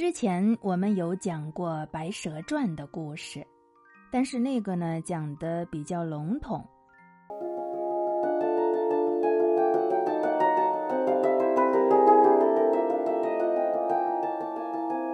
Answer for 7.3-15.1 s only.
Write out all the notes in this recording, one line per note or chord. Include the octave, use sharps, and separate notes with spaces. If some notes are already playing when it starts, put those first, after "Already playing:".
Already playing: G#3 C#4
F4
C#4
G#3
G#3
F4
D4 F#5
A3 A5
A3 A#5
F4 A5
D4 A5
A3
A3 G#5
F4
A#3 G5
F#3 F#5
F#3 G5
D#4 A5
A#3 F#5
F#3 A#5
F#3 A5
D#4
C4 F#5
G3 F5
G3 E5
E4 C5
C4 B4
G3 A#4
G3 G#4
E4 G#4
D4 G4
A3 A4
A3 A#4
F4 E5
D4 F5
A3 E5
A3 D#5
F4 F#5
C#4 G5
A#3
A#3 G5
E4
C#4 A5
A#3 A5
A#3 G#5
E4 A5
C4 G#5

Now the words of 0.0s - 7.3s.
之前我们有讲过《白蛇传》的故事，但是那个呢讲的比较笼统。